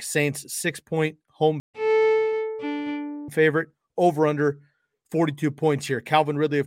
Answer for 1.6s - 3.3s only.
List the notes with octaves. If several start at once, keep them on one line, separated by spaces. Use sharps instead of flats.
A4
D4